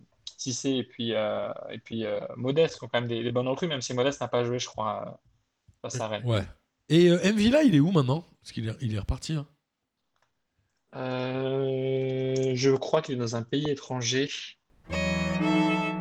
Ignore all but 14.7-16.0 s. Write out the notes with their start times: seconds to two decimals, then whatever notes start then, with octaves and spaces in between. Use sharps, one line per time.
14.89 E2 E3 F#3 C#5 D#5
15.40 D#4 A4 E5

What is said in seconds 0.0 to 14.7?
Cissé et puis, euh, et puis euh, Modeste qui ont quand même des, des bonnes recrues, même si Modeste n'a pas joué, je crois, euh, face à Rennes. Ouais. Et euh, Mvila, il est où maintenant? Parce qu'il est, il est reparti. hein. Euh, je crois qu'il est dans un pays étranger,